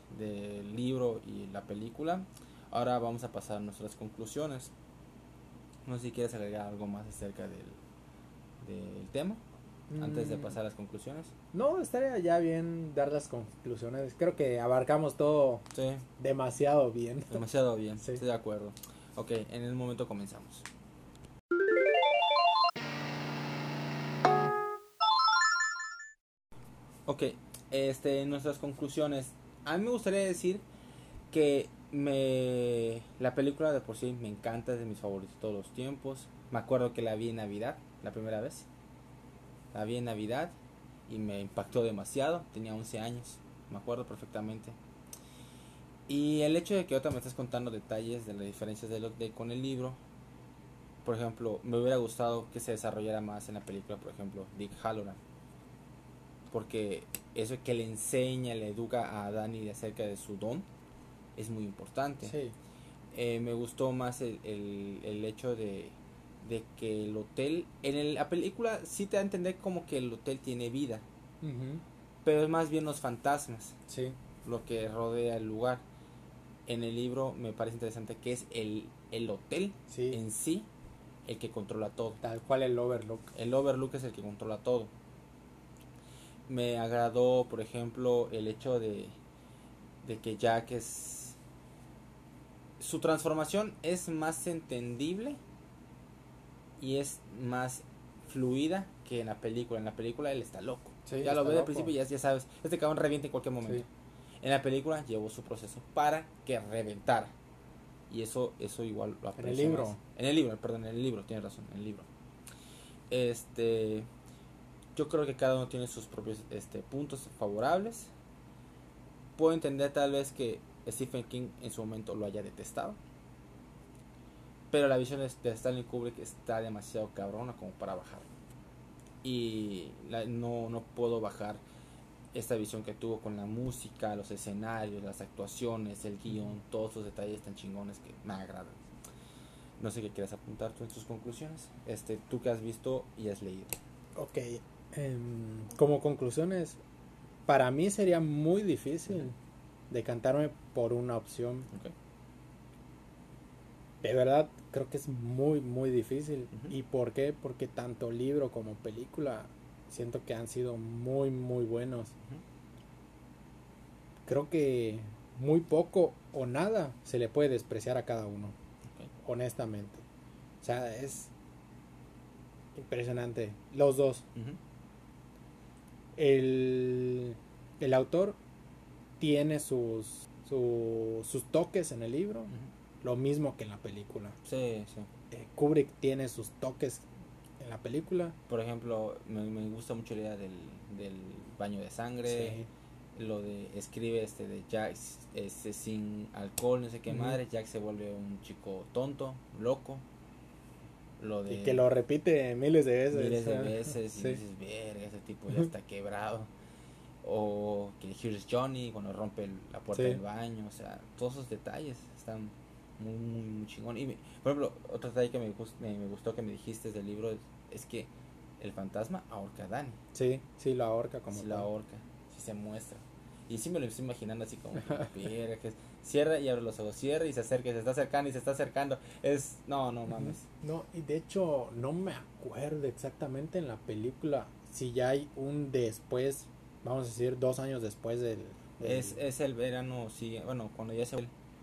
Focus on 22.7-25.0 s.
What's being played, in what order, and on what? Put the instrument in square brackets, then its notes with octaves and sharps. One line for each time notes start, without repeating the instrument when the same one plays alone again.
[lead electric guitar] D3 A#3
[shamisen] F#4 [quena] G#4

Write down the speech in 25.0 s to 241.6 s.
Ok, este, nuestras conclusiones. A mí me gustaría decir que me la película de por sí me encanta, es de mis favoritos de todos los tiempos. Me acuerdo que la vi en Navidad, la primera vez. La vi en Navidad y me impactó demasiado. Tenía 11 años, me acuerdo perfectamente. Y el hecho de que ahorita me estés contando detalles de las diferencias de lo, de, con el libro, por ejemplo, me hubiera gustado que se desarrollara más en la película, por ejemplo, Dick Halloran. Porque eso que le enseña, le educa a Danny acerca de su don, es muy importante. Sí. Eh, me gustó más el, el, el hecho de, de que el hotel, en el- la película sí te da a entender como que el hotel tiene vida, Ujú. pero es más bien los fantasmas Sí. lo que rodea el lugar. En el libro me parece interesante que es el, el hotel Sí. en sí el que controla todo. Tal cual el Overlook. El Overlook es el que controla todo. Me agradó, por ejemplo, el hecho de, de que Jack es... Su transformación es más entendible y es más fluida que en la película. En la película él está loco. Sí, ya lo ves al principio y ya, ya sabes, este cabrón revienta en cualquier momento. Sí. En la película llevó su proceso para que reventara. Y eso, eso igual lo aprecio libro. más. En el libro, perdón, en el libro, tienes razón, en el libro. Este, yo creo que cada uno tiene sus propios este, puntos favorables. Puedo entender tal vez que Stephen King en su momento lo haya detestado. Pero la visión de Stanley Kubrick está demasiado cabrona como para bajar. Y la- no, no puedo bajar esta visión que tuvo con la música, los escenarios, las actuaciones, el guion, todos esos detalles tan chingones que me agradan. No sé qué quieres apuntar tú en tus conclusiones. Este, tú que has visto y has leído. Ok. Em, como conclusiones, para mí sería muy difícil decantarme por una opción. De verdad, creo que es muy, muy difícil. ¿Y por qué? Porque tanto libro como película siento que han sido muy, muy buenos. Creo que muy poco o nada se le puede despreciar a cada uno, honestamente. O sea, es impresionante. Los dos. Ujú. El, el autor tiene sus, su- sus toques en el libro, lo mismo que en la película. Sí, sí. Eh, Kubrick tiene sus toques en la película. Por ejemplo, me, me gusta mucho la idea del, del baño de sangre. Lo de escribe este de Jack este, sin alcohol, no sé qué madre. Jack se vuelve un chico tonto, loco. Lo de Y que lo repite miles de veces. miles de veces y Sí. dices, verga, ese tipo ya está quebrado. O que Here's Johnny cuando rompe la puerta Sí. del baño, o sea, todos esos detalles están muy, muy, muy chingón. Y, me- por ejemplo, otro detalle que me, gust- me, me gustó que me dijiste del libro es, es que el fantasma ahorca a Dani. Sí, sí, lo ahorca como la tal. ahorca, si se muestra. Y sí me lo estoy imaginando así como, verga, que es- cierra y abre los ojos, cierra y se acerca, y se está acercando y se está acercando. Es, no, no mames. No, y de hecho no me acuerdo exactamente en la película si ya hay un después, vamos a decir dos años después del... del- Es, es el verano, sí, bueno, cuando ya se,